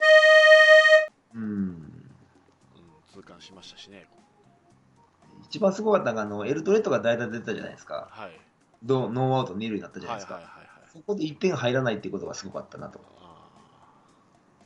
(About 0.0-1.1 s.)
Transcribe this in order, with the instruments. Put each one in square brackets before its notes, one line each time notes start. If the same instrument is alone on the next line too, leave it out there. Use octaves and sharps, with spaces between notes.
[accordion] D#5